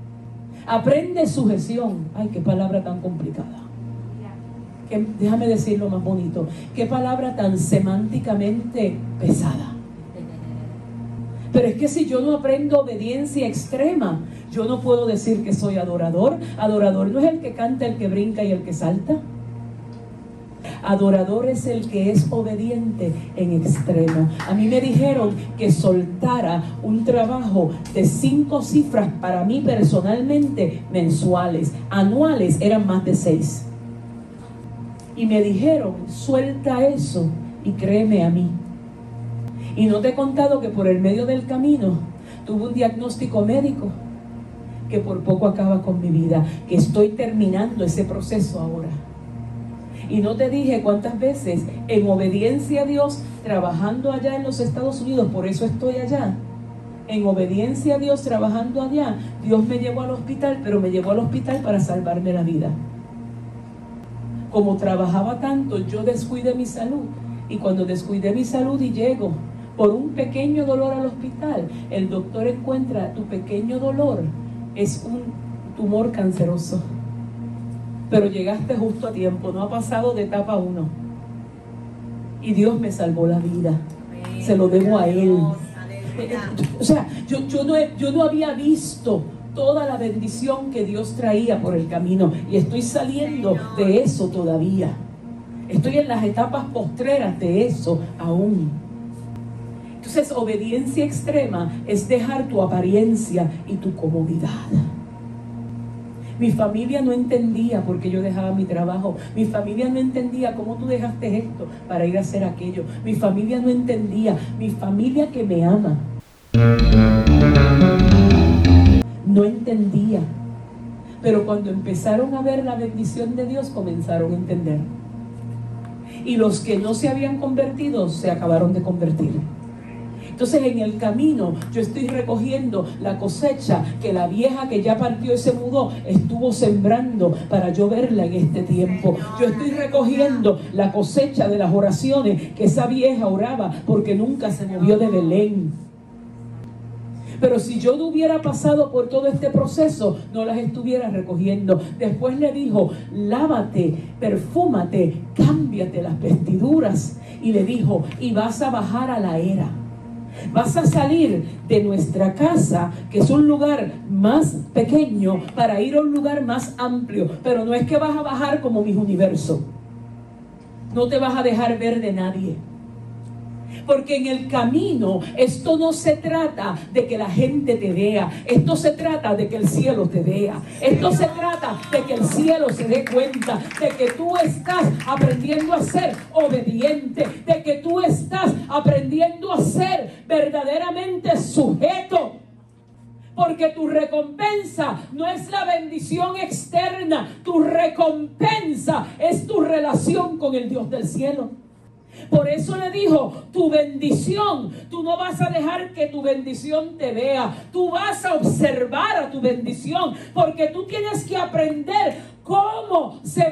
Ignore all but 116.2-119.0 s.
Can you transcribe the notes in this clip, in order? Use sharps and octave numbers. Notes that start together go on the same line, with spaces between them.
A#2
G#1
A2
D2
D3
C#3
F#3
A1
G2
E2
F2
C2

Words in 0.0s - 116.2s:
Aprende sujeción. Ay, qué palabra tan complicada. déjame decirlo más bonito. Qué palabra tan semánticamente pesada. Pero es que si yo no aprendo obediencia extrema, yo no puedo decir que soy adorador. Adorador no es el que canta, el que brinca y el que salta. Adorador es el que es obediente en extremo. A mí me dijeron que soltara un trabajo de cinco cifras para mí personalmente mensuales. Anuales eran más de seis. Y me dijeron, suelta eso y créeme a mí. Y no te he contado que por el medio del camino tuve un diagnóstico médico que por poco acaba con mi vida, que estoy terminando ese proceso ahora. Y no te dije cuántas veces en obediencia a Dios, trabajando allá en los Estados Unidos, por eso estoy allá. En obediencia a Dios, trabajando allá, Dios me llevó al hospital, pero me llevó al hospital para salvarme la vida. Como trabajaba tanto, yo descuidé mi salud Y cuando descuidé mi salud y llego por un pequeño dolor al hospital, el doctor encuentra tu pequeño dolor es un tumor canceroso. Pero llegaste justo a tiempo, no ha pasado de etapa 1. Y Dios me salvó la vida. Se lo debo a Él. O sea, yo, yo, no, yo no había visto toda la bendición que Dios traía por el camino. Y estoy saliendo de eso todavía. Estoy en las etapas postreras de eso aún. Entonces, obediencia extrema es dejar tu apariencia y tu comodidad. Mi familia no entendía por qué yo dejaba mi trabajo. Mi familia no entendía cómo tú dejaste esto para ir a hacer aquello. Mi familia no entendía. Mi familia que me ama